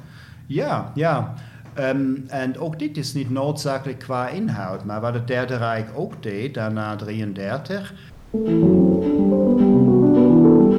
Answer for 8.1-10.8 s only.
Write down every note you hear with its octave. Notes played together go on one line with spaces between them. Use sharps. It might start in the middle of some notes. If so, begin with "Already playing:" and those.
A3
E3
F#2
C4
A4
D4
G3
C5
B3
G3
C3
F#4
D4
B3
E3
A4
G3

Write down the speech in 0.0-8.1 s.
Ja, ja. Um, en ook dit is niet noodzakelijk qua inhoud, maar wat het Derde Rijk ook deed, daarna 33,